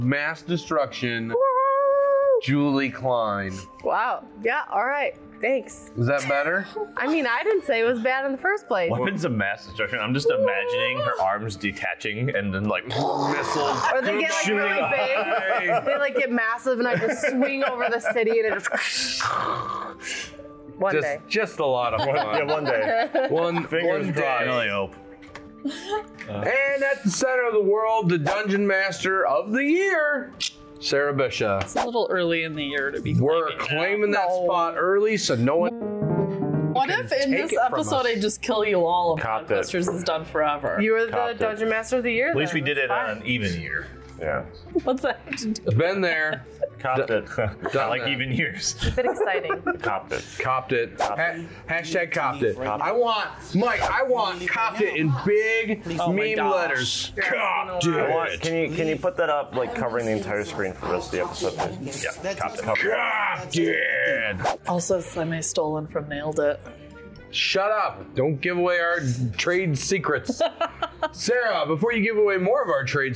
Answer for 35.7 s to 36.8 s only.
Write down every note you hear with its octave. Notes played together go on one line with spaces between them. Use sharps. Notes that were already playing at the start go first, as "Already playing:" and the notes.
Already playing: A#3
G#3
D#3
F3
G3
D3
D#3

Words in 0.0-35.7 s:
mass destruction, Julie Klein. Wow. Yeah. All right. Thanks. Is that better? I mean, I didn't say it was bad in the first place. Weapons of mass destruction. I'm just imagining her arms detaching and then like missiles. Or they get like really big. They like get massive, and I just swing over the city, and it just. One day. Just, just a lot of fun. yeah, one day. One, Fingers one crossed. I day. really hope. And at the center of the world, the dungeon master of the year, Sarah Bishop. It's a little early in the year to be. We're claiming that. claiming that No. spot early so no one